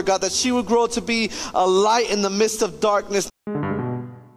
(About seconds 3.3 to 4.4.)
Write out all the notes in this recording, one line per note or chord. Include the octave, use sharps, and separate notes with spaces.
G#3
D3
G2
G#3
B2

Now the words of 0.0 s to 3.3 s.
god that she would grow to be a light in the midst of darkness